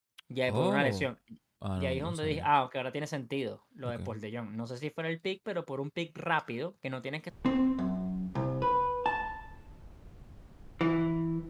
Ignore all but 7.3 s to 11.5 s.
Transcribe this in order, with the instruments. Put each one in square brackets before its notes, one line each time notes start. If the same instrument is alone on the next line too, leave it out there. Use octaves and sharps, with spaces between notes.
[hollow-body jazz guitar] C4
F#2
C2
B4
A5
E3